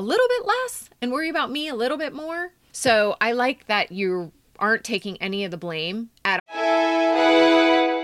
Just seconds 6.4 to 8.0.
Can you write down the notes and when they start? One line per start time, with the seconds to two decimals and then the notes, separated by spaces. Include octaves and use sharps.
6.52 E4 A4 E5 G#5
7.15 E4 G#4 B4 F#5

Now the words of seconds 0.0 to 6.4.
little bit less and worry about me a little bit more. So I like that you aren't taking any of the blame at